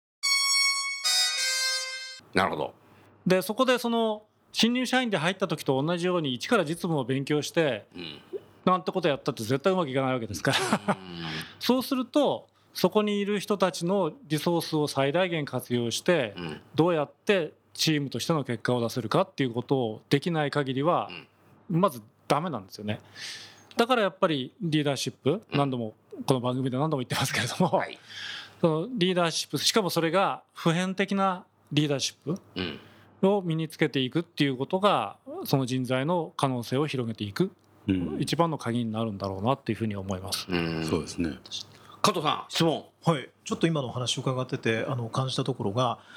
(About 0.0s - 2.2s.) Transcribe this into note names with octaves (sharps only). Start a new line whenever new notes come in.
C#6
B4 D#5 F#5 G5 D#6
C5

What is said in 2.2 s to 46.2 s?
なるほど。でそこでその新入社員で入った時と同じように一から実務を勉強してうん。なんてことやったって絶対うまくいかないわけですからそうするとそこにいる人たちのリソースを最大限活用してうん。どうやってチームとしての結果を出せるかっていうことをできない限りはまずダメなんですよね。だからやっぱりリーダーシップ何度もこの番組で何度も言ってますけれども、はい。そのリーダーシップしかもそれが普遍的なリーダーシップうん。を身につけていくっていうことがその人材の可能性を広げていくうん一番の鍵になるんだろうなっていうふうに思います。うんそうですね。加藤さん質問はい、ちょっと今のお話を伺っててあの感じたところが